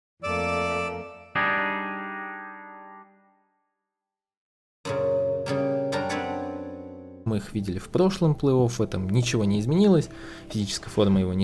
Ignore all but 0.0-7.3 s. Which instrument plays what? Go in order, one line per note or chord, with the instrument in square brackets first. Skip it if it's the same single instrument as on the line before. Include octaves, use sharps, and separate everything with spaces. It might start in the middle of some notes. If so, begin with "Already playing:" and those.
[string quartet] F2 A3 A#3 [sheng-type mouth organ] D5 D6 E6
[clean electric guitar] G3 D4 D#4 G#4
[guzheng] F#2 A#2 C#3
C#3 G3 A#3
F#2 G3 D4 G4 A#4 A#5
C4 D4 B4 C#5 D5 F#5